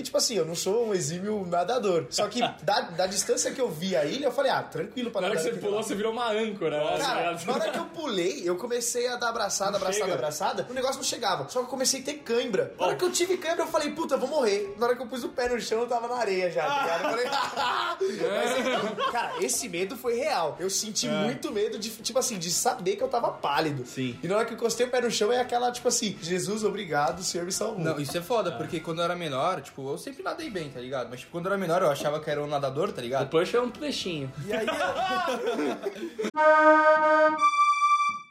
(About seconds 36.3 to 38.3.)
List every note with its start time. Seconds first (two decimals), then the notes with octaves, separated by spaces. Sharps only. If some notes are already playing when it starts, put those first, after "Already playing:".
36.36 D#4
37.00 D#4
37.38 D6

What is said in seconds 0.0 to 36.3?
E tipo assim, eu não sou um exímio nadador. Só que da, da distância que eu vi a ilha, eu falei, ah, tranquilo pra Na hora que você pulou, lado. você virou uma âncora. né, tá Cara, ligado? na hora que eu pulei, eu comecei a dar abraçada, abraçada, chega. abraçada. O negócio não chegava. Só que eu comecei a ter cãibra. Na hora que eu tive cãibra, eu falei, puta, eu vou morrer. Na hora que eu pus o pé no chão, eu tava na areia já, tá ligado? Eu falei, Mas, então, cara, esse medo foi real. Eu senti muito medo de, tipo assim, de saber que eu tava pálido. Sim. E na hora que eu encostei o pé no chão, é aquela, tipo assim, Jesus, obrigado, o Senhor me salvou. Não, isso é foda, porque quando eu era menor, tipo, eu sempre nadei bem, tá ligado? Mas tipo, quando eu era menor, eu achava que era um nadador, tá O ligado? punch é um peixinho. E aí, eu...